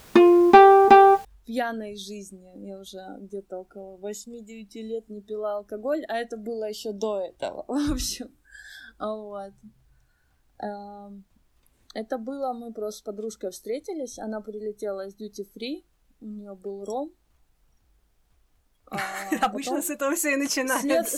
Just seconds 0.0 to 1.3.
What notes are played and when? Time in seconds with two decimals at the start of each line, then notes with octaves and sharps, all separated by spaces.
0.15 F4
0.53 G4
0.90 G4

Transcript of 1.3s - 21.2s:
пьяной жизни. Я уже где-то около 8-9 лет не пила алкоголь, а это было еще до этого, в общем. Вот. Эм, это было, мы просто с подружкой встретились, она прилетела из Duty Free, у нее был ром, а Обычно с этого все и начинается.